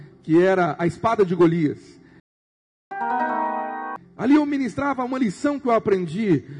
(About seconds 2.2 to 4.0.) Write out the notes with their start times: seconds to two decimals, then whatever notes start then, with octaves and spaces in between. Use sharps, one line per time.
2.91 G4
3.00 A#3
3.10 B3
3.19 D#4
3.29 A3